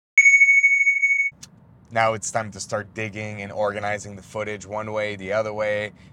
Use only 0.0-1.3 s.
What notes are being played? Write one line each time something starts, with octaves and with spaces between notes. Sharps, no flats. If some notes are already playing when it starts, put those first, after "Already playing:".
C#7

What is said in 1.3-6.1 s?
now it's time to start digging and organizing the footage one way, the other way,